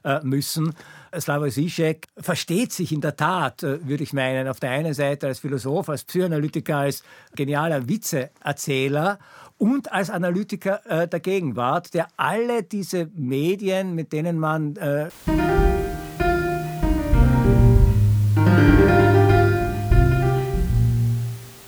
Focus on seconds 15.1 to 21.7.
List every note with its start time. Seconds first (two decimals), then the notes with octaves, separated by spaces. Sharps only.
15.27 D#3 D#4
15.38 F4
15.49 G4
15.58 D#3
16.20 D#3 F4
16.83 D3 D#4
16.98 D4
17.12 C3 A#3
17.23 C4
17.33 A#3
17.44 A#2 G3
17.59 A#2
17.75 G#2
18.36 D#3
18.46 F3
18.58 D3
18.68 G#2 D#3
18.78 G3
18.88 F4
18.99 F4
19.14 G4
19.29 G2 F4
19.60 G#2
19.91 C3 F4
20.11 F4
20.22 G4
20.54 F3
20.69 A#2